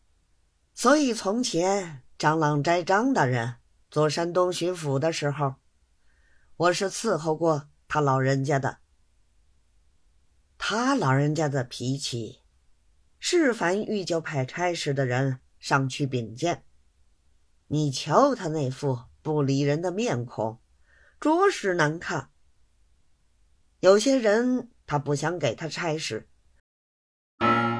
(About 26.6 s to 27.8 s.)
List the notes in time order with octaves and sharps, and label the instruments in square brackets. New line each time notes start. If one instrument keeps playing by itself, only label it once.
[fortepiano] A#2 [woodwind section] C#4 E6